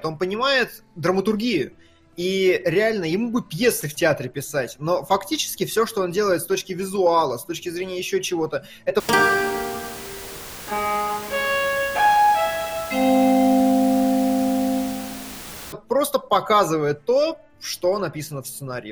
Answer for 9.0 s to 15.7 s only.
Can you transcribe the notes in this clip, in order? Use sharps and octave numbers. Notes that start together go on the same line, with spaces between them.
A#3 G4
G#3
C#5
G#5
E5
G#3 C4 C5 F5 G5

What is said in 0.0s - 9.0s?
Он понимает драматургию. И реально, ему бы пьесы в театре писать. Но фактически все, что он делает с точки визуала, с точки зрения еще чего-то, это